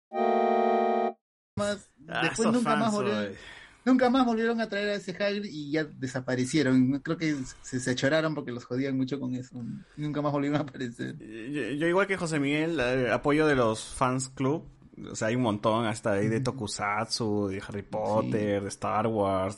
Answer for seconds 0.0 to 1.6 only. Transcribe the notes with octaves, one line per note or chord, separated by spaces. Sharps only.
A3 A#3 F#4 D#5 G5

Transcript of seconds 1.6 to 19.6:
más Ah, después nunca fan más volvieron Nunca más volvieron a traer a ese Hagrid y ya desaparecieron. Creo que se, se choraron porque los jodían mucho con eso. Nunca más volvieron a aparecer. Yo, yo igual que José Miguel, eh, apoyo de los fans club. O sea, hay un montón hasta ahí de Tokusatsu, de Harry Potter, de Star Wars,